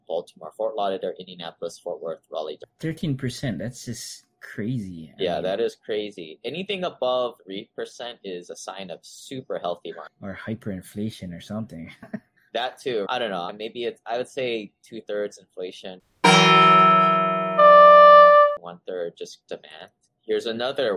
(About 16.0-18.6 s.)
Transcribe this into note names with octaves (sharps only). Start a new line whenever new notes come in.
E3 F#3 A#4
D5